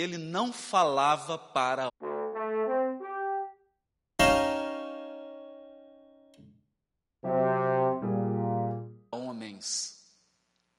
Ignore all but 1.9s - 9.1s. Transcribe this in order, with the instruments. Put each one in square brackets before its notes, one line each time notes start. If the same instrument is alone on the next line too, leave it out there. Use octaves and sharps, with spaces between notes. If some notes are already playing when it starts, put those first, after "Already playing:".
[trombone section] D2
A3
C4
G4
[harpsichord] C#4 D#4 G4 F5 A5 A#5
[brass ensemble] C3 [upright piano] F#3 G4 E5
[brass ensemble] A#2 [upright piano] G3 G#4